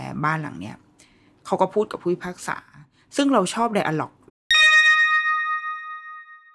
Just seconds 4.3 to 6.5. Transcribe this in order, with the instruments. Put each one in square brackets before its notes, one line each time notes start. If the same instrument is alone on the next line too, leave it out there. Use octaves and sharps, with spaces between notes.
[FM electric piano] D#6 A#6